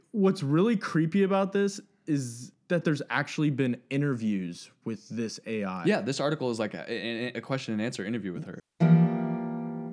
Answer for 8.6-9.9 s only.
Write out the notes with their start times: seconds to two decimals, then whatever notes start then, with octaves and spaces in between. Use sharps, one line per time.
8.80 E3 F3 G3 A#3 G5